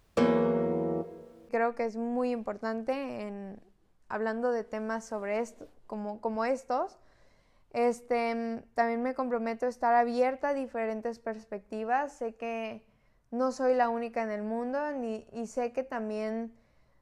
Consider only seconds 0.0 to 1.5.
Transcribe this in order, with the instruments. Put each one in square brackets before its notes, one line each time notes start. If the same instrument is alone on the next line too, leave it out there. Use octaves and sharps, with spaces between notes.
[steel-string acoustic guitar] E2 E3 F#3 A#3